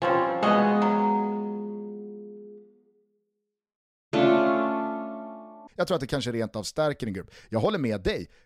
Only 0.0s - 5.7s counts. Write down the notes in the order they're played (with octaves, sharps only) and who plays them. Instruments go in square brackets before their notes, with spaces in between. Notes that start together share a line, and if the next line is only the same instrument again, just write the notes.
[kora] F3 [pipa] G3 C4 C#4
[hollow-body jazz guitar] G#3 B3 [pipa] F#4 G#4 D#5
[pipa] F#3
[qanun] A3 C#4 D4 F4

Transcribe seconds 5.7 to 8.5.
Jag tror att det kanske rent av stärker en grupp. Jag håller med dig.